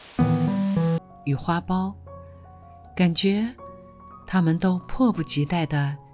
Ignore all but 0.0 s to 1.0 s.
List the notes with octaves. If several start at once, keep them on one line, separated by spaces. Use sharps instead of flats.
A2 D#3 E3 B3
G3
E3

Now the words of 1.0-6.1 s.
与花苞，感觉它们都迫不及待的